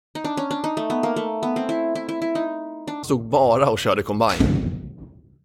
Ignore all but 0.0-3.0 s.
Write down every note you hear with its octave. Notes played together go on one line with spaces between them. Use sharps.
D#4
D4
C#4
D4
D#4
A3
B3
A#3
A3
B3
C4
E4
E4
E4
E4
D#4
D4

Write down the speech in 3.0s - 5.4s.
stod bara och körde combine.